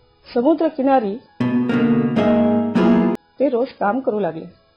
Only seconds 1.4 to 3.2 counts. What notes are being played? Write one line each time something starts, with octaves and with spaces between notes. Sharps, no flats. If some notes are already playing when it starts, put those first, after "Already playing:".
B2
B2 D3 A#3
G#2 A#3 D#4 G#4 E5
F#3 A#3 B3 E4 F4 G#4